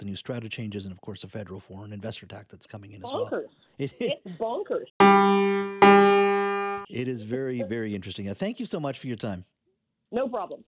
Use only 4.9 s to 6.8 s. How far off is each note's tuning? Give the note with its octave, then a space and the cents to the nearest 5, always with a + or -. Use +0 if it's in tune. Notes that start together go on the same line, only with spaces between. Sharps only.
G3 +15
G3 +30